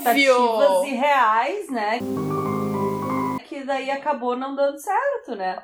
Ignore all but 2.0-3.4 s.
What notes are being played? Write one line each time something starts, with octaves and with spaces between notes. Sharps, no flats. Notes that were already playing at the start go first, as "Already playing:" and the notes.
Already playing: G#2 G3 C4
D#3 C#6
D6
C#6
G#2 C6
G3 B5
C4 C#6
C6
B5